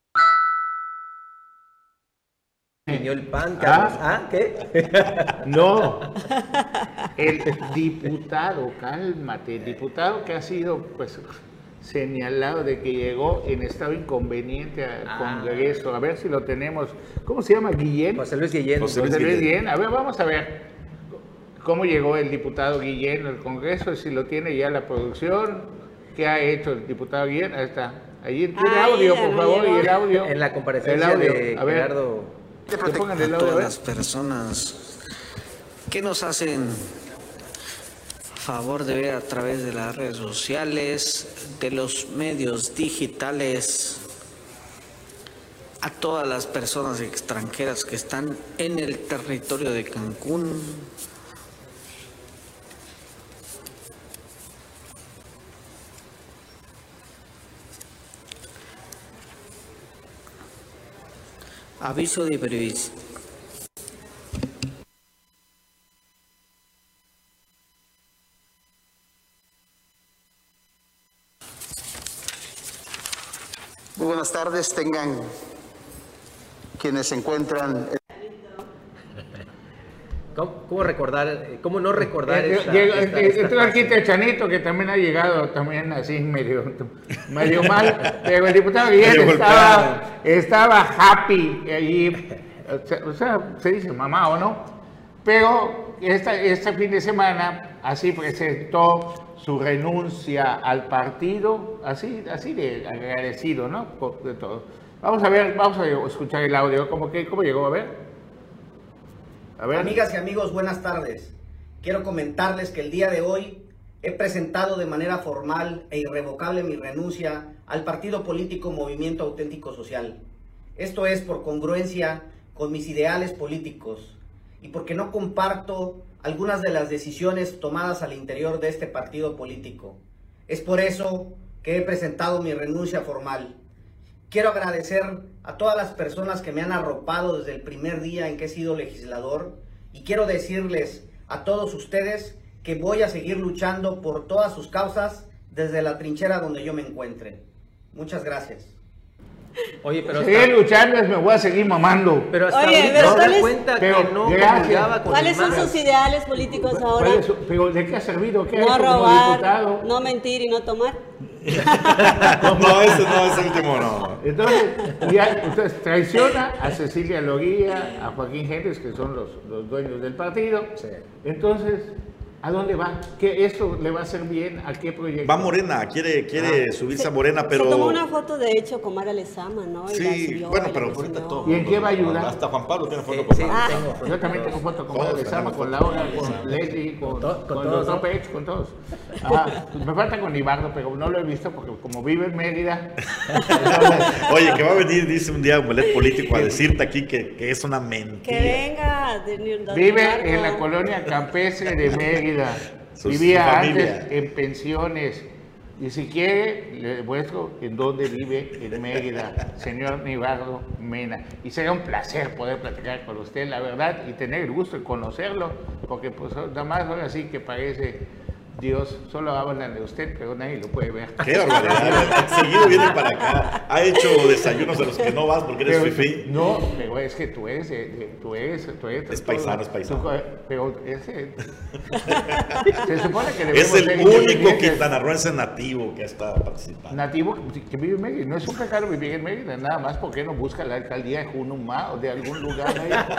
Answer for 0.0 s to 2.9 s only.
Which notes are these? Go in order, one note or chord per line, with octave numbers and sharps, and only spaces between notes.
E6 F#6 B6